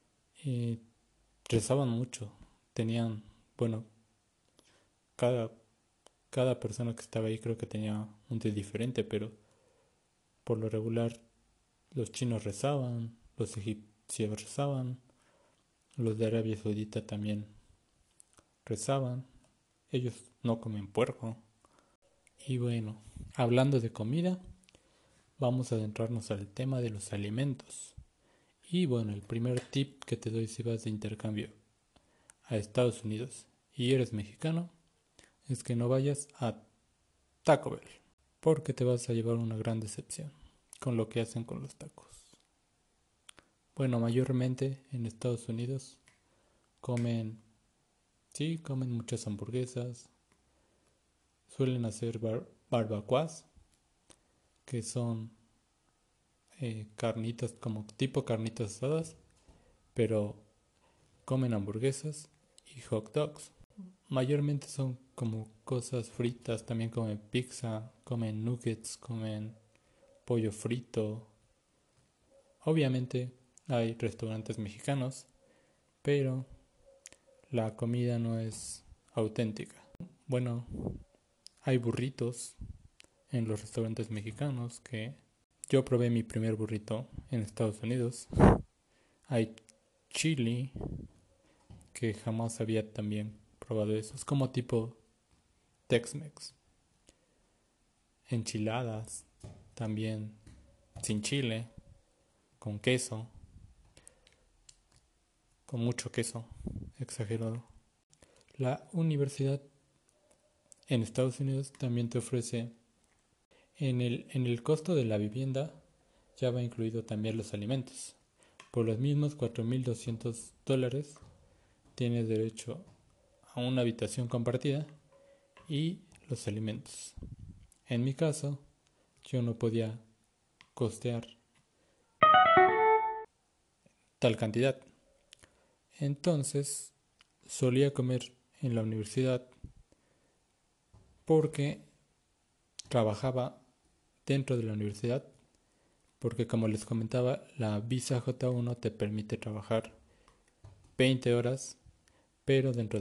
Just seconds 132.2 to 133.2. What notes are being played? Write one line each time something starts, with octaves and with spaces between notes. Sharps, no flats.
D#5
F#5
E5
F#4
A4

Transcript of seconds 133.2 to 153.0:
tal cantidad. Entonces, solía comer en la universidad porque trabajaba dentro de la universidad, porque como les comentaba, la visa J1 te permite trabajar 20 horas, pero dentro